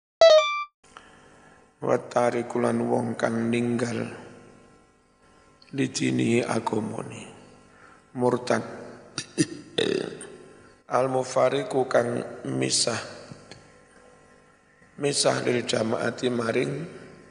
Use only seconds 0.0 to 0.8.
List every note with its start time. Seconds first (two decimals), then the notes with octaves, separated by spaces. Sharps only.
0.21 E5
0.30 D#5
0.38 D6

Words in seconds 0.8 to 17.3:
Watari kulan wong kang ninggal. Lijini agomoni murtad al mufariku kang misah. Misah lil jamaati maring